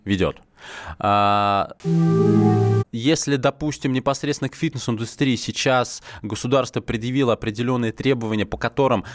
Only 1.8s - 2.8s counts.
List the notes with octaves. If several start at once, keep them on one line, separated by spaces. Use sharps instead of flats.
E3 G4
G4
A2
G#3 G#4
A2
F#4
F2 G4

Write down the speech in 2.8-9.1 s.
если, допустим, непосредственно к фитнес-индустрии сейчас государство предъявило определенные требования, по которым